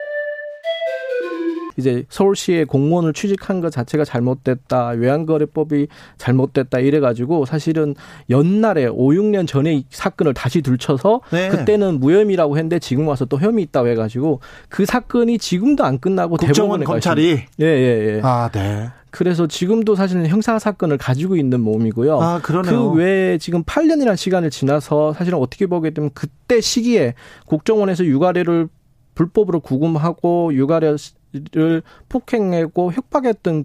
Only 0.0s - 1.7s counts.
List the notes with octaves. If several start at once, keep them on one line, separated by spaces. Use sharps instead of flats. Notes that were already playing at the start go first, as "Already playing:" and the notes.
Already playing: D5
E5
C5
B4
F4
E4
E4
F4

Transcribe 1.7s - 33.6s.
이제 서울시에 공무원을 취직한 것 자체가 잘못됐다. 외환거래법이 잘못됐다. 이래 가지고 사실은 연날에 5, 6년 전에 이 사건을 다시 들춰서 네. 그때는 무혐의라고 했는데 지금 와서 또 혐의 있다고 해 가지고 그 사건이 지금도 안 끝나고 대법원에 가 검찰이. 예, 예, 예. 아, 네. 그래서 지금도 사실은 형사 사건을 가지고 있는 몸이고요. 아, 그러네요. 그 외에 지금 8년이라는 시간을 지나서 사실은 어떻게 보게 되면 그때 시기에 국정원에서 육아래를 불법으로 구금하고 육아래를 폭행하고 협박했던